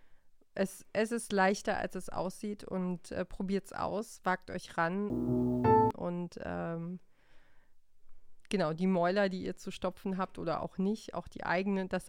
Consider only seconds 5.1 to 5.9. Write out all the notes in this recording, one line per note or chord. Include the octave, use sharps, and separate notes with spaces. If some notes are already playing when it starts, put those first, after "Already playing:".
Already playing: B1 E3
B2
A1 A4 A5